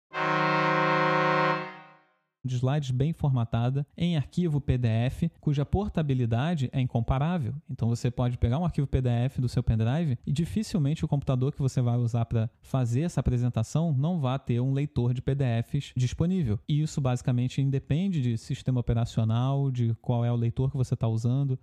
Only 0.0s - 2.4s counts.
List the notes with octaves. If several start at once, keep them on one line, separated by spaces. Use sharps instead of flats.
D#3 F#3 C5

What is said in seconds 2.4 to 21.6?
de slides bem formatada em arquivo PDF, cuja portabilidade é incomparável. Então, você pode pegar um arquivo PDF do seu pendrive e dificilmente o computador que você vai usar para fazer essa apresentação não vai ter um leitor de PDFs disponível. E isso basicamente independe de sistema operacional, de qual é o leitor que você está usando.